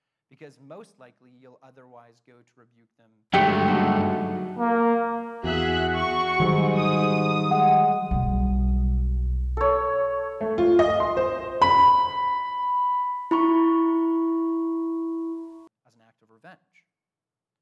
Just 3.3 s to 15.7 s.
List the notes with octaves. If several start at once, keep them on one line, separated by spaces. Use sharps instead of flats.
G2 D3 F#3 G#3 A3 G4
D#4 F#4 A4
A#3
E2 F#4 G#4 E5 F#6
C#6
G#2 D#3 F#3 G3
D#6
G#3 F#5
B1 G3
A4 C#5
A3
F4
D#5
C6
C5
B5
E4 B5 C#6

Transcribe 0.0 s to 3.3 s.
because most likely you'll otherwise go to rebuke them